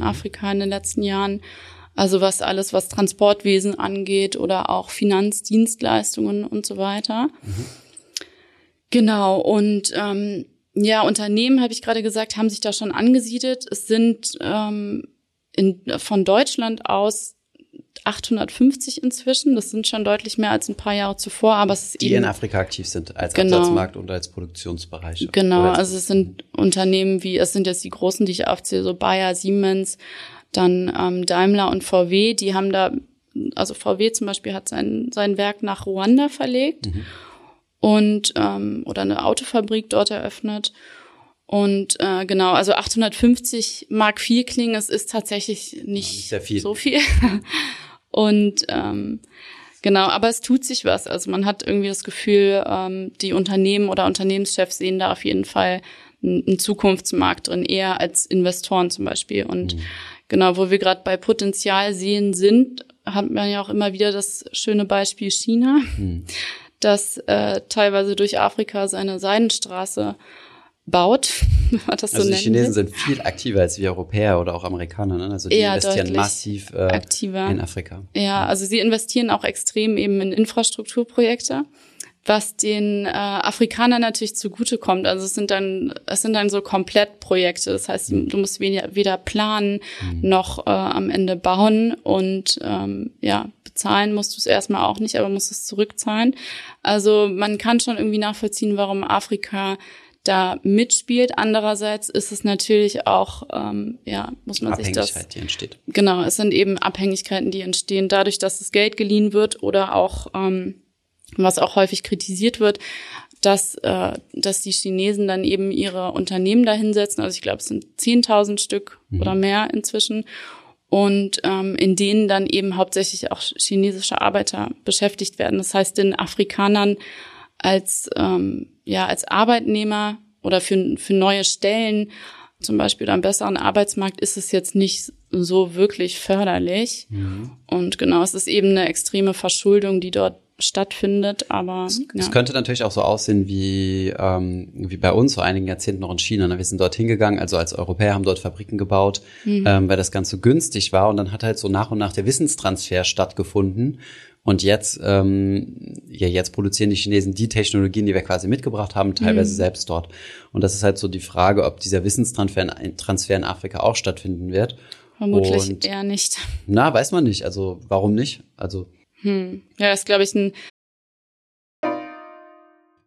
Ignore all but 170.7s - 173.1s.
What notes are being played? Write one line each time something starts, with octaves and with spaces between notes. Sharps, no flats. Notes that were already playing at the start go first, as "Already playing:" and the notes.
D#4 F4 D5 B5